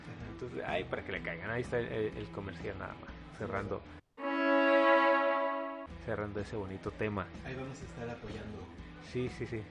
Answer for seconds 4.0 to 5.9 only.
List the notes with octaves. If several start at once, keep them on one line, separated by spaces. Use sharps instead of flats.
C#4 E4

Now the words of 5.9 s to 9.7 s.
cerrando ese bonito tema. Ahí vamos a estar apoyando. Sí, sí, sí.